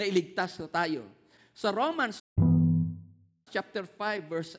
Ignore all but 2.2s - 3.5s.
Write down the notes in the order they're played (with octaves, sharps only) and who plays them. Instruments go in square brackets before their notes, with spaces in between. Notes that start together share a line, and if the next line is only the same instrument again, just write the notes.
[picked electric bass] G2 E3 B3